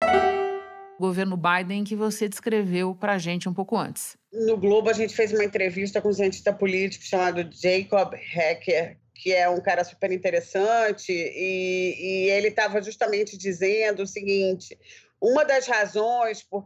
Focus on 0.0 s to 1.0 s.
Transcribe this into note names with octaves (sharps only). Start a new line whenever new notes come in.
E5
F#5
G4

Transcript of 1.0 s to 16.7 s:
governo Biden que você descreveu para a gente um pouco antes. No Globo, a gente fez uma entrevista com um cientista político chamado Jacob Hacker, que é um cara super interessante, e, e ele estava justamente dizendo o seguinte: uma das razões por